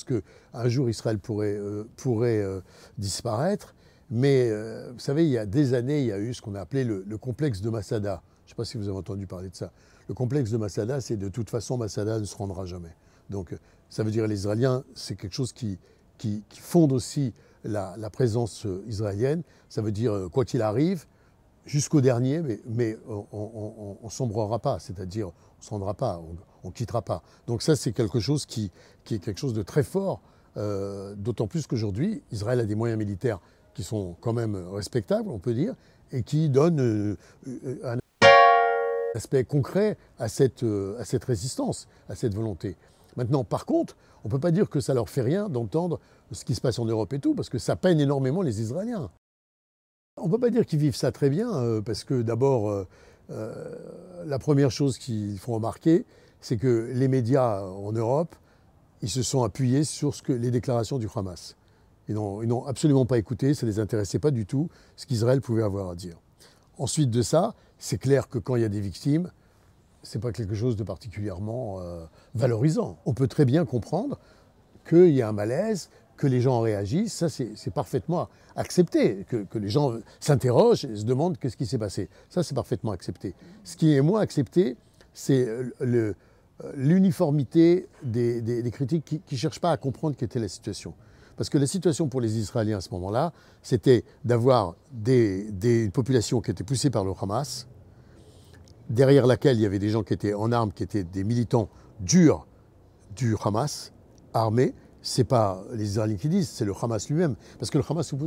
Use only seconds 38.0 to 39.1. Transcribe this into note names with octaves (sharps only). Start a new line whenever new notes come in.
A#4 C#5 F5 G5